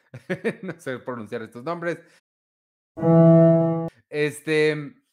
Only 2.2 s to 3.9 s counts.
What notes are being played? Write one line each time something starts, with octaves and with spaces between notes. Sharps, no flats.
E3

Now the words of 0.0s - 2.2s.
no sé pronunciar estos nombres.